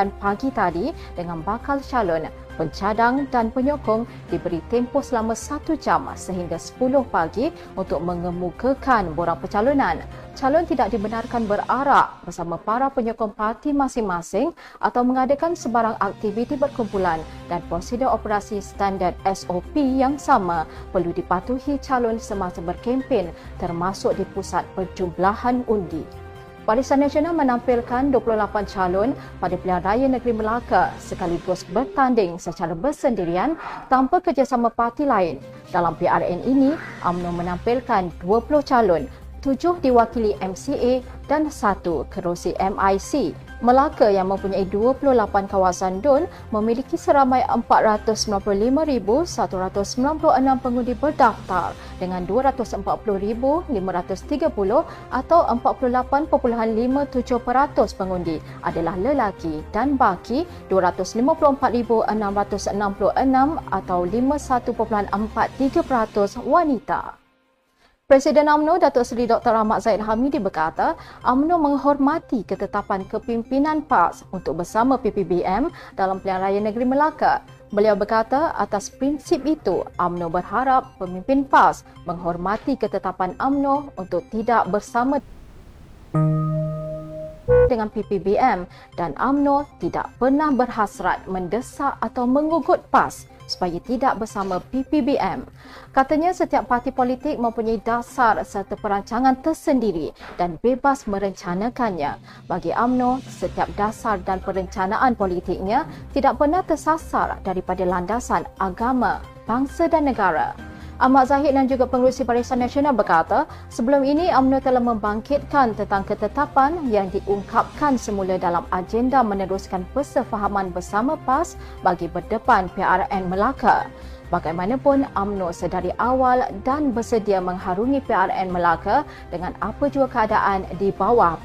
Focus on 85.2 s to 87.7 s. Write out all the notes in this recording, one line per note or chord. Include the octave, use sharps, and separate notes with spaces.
D#3 D#5
B1 B4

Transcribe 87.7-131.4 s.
dengan PPBM dan UMNO tidak pernah berhasrat mendesak atau mengugut PAS supaya tidak bersama PPBM. Katanya setiap parti politik mempunyai dasar serta perancangan tersendiri dan bebas merencanakannya. Bagi AMNO, setiap dasar dan perencanaan politiknya tidak pernah tersasar daripada landasan agama, bangsa dan negara. Ahmad Zahid dan juga pengurusi Barisan Nasional berkata, sebelum ini UMNO telah membangkitkan tentang ketetapan yang diungkapkan semula dalam agenda meneruskan persefahaman bersama PAS bagi berdepan PRN Melaka. Bagaimanapun, UMNO sedari awal dan bersedia mengharungi PRN Melaka dengan apa jua keadaan di bawah